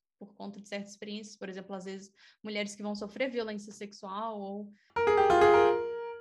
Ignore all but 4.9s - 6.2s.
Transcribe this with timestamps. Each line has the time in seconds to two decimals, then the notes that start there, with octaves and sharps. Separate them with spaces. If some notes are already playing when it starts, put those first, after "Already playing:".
4.96 A#4
5.07 G#4
5.17 G4
5.30 F4
5.41 G#4
5.53 A#4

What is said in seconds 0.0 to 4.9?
por conta de certas experiências, por exemplo, às vezes mulheres que vão sofrer violência sexual, ou,